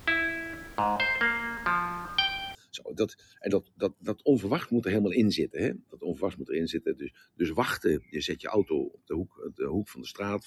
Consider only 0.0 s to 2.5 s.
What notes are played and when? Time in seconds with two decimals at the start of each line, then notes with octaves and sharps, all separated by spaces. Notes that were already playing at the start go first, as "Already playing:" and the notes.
0.08 E4
0.78 G#2
1.00 C5
1.21 A#3
1.66 F3
2.18 G5